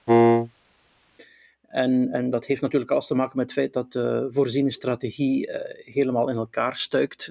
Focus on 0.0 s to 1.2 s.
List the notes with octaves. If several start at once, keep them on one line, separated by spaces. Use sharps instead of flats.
A#2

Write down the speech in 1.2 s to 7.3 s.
En, en dat heeft natuurlijk alles te maken met het feit dat de voorziene strategie helemaal in elkaar stuikt.